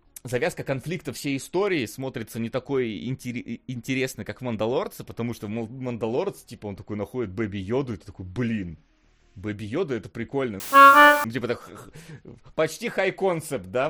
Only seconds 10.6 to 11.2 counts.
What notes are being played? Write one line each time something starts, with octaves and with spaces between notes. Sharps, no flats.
C#4
D4